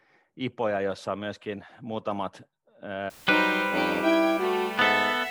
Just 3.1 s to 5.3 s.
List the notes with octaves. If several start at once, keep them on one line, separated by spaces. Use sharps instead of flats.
F#3 G3 D#4 B4 C5
F2 C#4 D#4 G4
E4 G5 G#6
A3 F#4
G#2 B3 A4 E5 F#5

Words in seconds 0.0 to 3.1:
ipoja, jossa myöskin muutamat